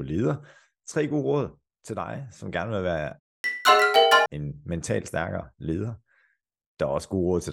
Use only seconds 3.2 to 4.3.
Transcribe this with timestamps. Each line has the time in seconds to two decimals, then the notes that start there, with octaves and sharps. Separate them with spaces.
3.44 B6
3.65 G#4 D#5 F#5 C6 E6 F#6
3.79 F6 B6
3.94 A#4 E5 G5
4.11 D#5 G#5 C6 F6 A6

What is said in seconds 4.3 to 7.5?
en mentalt stærkere leder. Der er også gode råd til